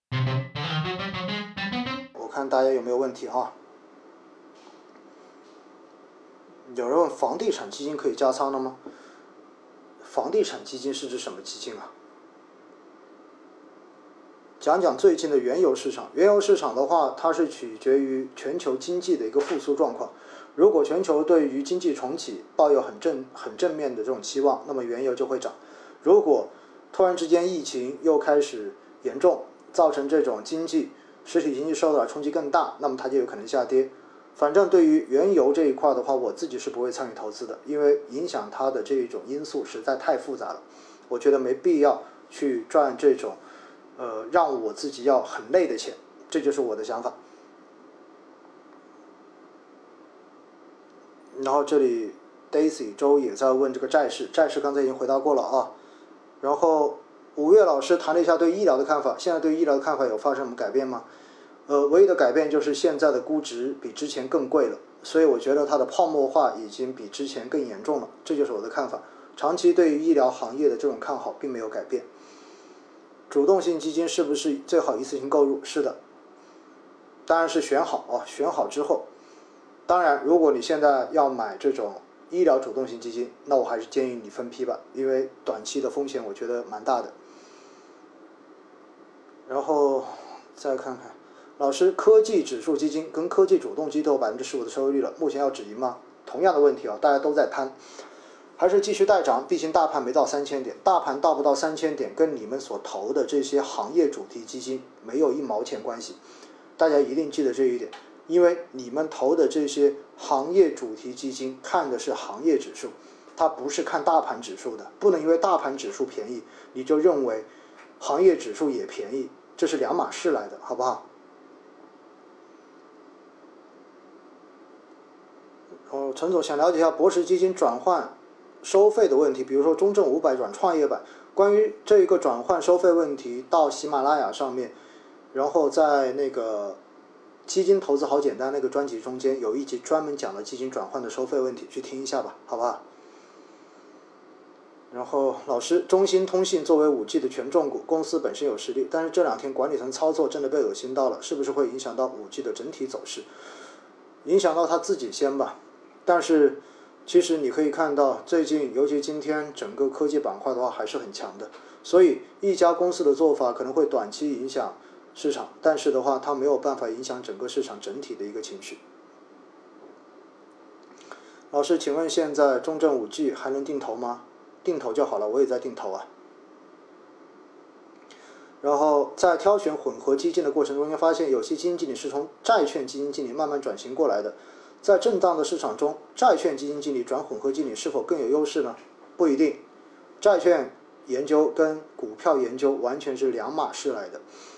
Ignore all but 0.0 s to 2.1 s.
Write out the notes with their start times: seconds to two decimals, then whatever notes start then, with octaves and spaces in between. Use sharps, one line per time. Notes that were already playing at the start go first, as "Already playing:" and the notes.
0.12 C3
0.26 C3
0.56 D3
0.64 E3
0.70 D#3
0.85 F#3
0.99 G3
1.14 F#3
1.28 G#3
1.57 G3
1.72 B3
1.86 C4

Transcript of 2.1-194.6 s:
我看大家有没有问题哈？有人问房地产基金可以加仓了吗？房地产基金是指什么基金啊？讲讲最近的原油市场。原油市场的话，它是取决于全球经济的一个复苏状况。如果全球对于经济重启抱有很正很正面的这种期望，那么原油就会涨。如果突然之间疫情又开始严重，造成这种经济实体经济受到的冲击更大，那么它就有可能下跌。反正对于原油这一块的话，我自己是不会参与投资的，因为影响它的这一种因素实在太复杂了。我觉得没必要去赚这种呃让我自己要很累的钱，这就是我的想法。然后这里 Daisy 周也在问这个债市，债市刚才已经回答过了啊。然后五月老师谈了一下对医疗的看法，现在对医疗的看法有发生什么改变吗？呃，唯一的改变就是现在的估值比之前更贵了，所以我觉得它的泡沫化已经比之前更严重了，这就是我的看法。长期对于医疗行业的这种看好并没有改变。主动性基金是不是最好一次性购入？是的，当然是选好啊，选好之后。当然，如果你现在要买这种医疗主动型基金，那我还是建议你分批吧，因为短期的风险我觉得蛮大的。然后再看看，老师，科技指数基金跟科技主动基都有百分之十五的收益率了，目前要止盈吗？同样的问题啊，大家都在贪，还是继续待涨？毕竟大盘没到三千点，大盘到不到三千点，跟你们所投的这些行业主题基金没有一毛钱关系，大家一定记得这一点。因为你们投的这些行业主题基金看的是行业指数，它不是看大盘指数的，不能因为大盘指数便宜，你就认为行业指数也便宜，这是两码事来的，好不好？哦，陈总想了解一下博时基金转换收费的问题，比如说中证五百转创业板，关于这一个转换收费问题，到喜马拉雅上面，然后在那个。基金投资好简单，那个专辑中间有一集专门讲了基金转换的收费问题，去听一下吧，好不好？然后老师，中兴通信作为五 G 的权重股，公司本身有实力，但是这两天管理层操作真的被恶心到了，是不是会影响到五 G 的整体走势？影响到他自己先吧。但是其实你可以看到，最近尤其今天整个科技板块的话还是很强的，所以一家公司的做法可能会短期影响。市场，但是的话，它没有办法影响整个市场整体的一个情绪。老师，请问现在中证五 G 还能定投吗？定投就好了，我也在定投啊。然后在挑选混合基金的过程中，间，发现有些基金经理是从债券基金经理慢慢转型过来的。在震荡的市场中，债券基金经理转混合经理是否更有优势呢？不一定，债券研究跟股票研究完全是两码事来的。